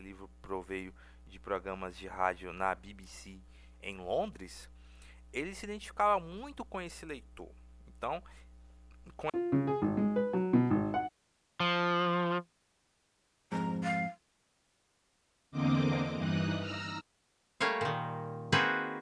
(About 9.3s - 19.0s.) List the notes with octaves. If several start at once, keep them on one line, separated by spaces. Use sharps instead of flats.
F4
C#3
G#4
G#1
G#3
B4
F#3
B2
G#1
F#5
F3
F2 G#2 A#5
F5
E2 D3 A#3 C4 D#5 D6
G2 E3 D#4 D#6 F#6
A#5 E6 F6
G3 A3 A#3 C#5 F5
A#2 D#3
A#3 C4 D#4 F#4 G#4 B4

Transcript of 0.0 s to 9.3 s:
livro proveio de programas de rádio na BBC em Londres, ele se identificava muito com esse leitor. Então, com